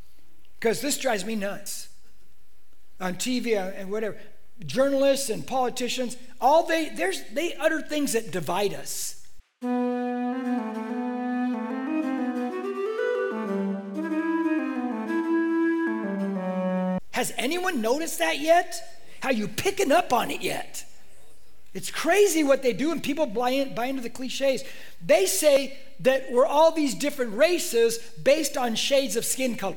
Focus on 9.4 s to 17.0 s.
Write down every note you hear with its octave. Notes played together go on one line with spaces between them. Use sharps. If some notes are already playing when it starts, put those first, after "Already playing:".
B3
C4
B3
A3
A3
B3
A3
C4
D#4
C4
B3
B3
F#4
G4
G4
A4
B4
G4
A3
G3
D#4
E4
D#4
E4
D#4
C4
B3
A3
E4
E4
A3
G3
G3
F#3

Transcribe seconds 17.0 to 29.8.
Has anyone noticed that yet? How you picking up on it yet? It's crazy what they do, and people buy, in, buy into the cliches. They say that we're all these different races based on shades of skin color.